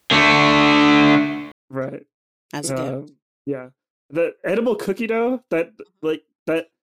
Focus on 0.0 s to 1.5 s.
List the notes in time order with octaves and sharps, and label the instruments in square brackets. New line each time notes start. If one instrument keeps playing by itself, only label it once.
[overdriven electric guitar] D3 A3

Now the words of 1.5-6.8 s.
right. As a gift. Uh, yeah, the edible cookie dough. That like that.